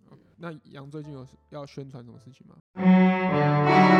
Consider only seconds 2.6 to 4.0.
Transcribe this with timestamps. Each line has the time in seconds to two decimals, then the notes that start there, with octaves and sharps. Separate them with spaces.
2.78 F#3
3.31 D3
3.66 F#3 G3 D#4 E4 F#4